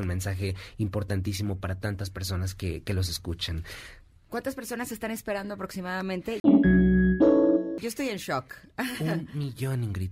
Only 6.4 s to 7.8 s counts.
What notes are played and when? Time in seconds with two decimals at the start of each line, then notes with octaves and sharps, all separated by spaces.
6.44 G3 A3 A#3 C#4 D4 E4
6.64 C2 F#3 G#6
7.20 C#4 D#4 E4 A4 B4 C#5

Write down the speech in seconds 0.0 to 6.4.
un mensaje importantísimo para tantas personas que, que los escuchan. ¿Cuántas personas están esperando aproximadamente?